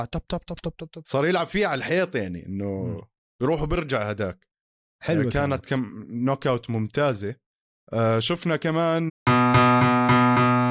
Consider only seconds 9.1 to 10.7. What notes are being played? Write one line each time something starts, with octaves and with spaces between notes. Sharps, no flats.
B2
B2
B2
B2
B2